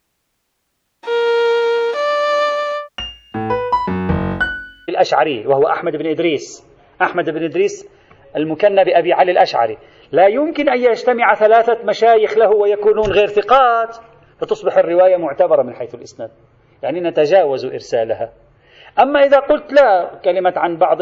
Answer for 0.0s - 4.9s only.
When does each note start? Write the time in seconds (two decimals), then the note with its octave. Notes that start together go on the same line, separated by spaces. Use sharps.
1.06 A#4
1.96 D5
2.98 F7
3.34 A2
3.50 B4
3.72 B5
3.87 F#2
4.09 F#1
4.41 F#6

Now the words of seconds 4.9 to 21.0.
الأشعري وهو أحمد بن إدريس. أحمد بن إدريس المكنى بأبي علي الأشعري. لا يمكن أن يجتمع ثلاثة مشايخ له ويكونون غير ثقات. فتصبح الرواية معتبرة من حيث الإسناد. يعني نتجاوز إرسالها. أما إذا قلت لا كلمة عن بعض